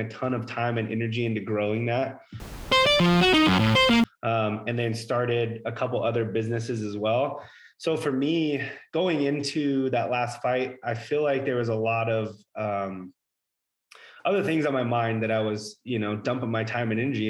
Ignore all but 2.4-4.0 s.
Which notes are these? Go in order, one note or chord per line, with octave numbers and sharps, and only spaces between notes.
C5
D5
F3
F#4
D#4
F#2
A2
C5
A#3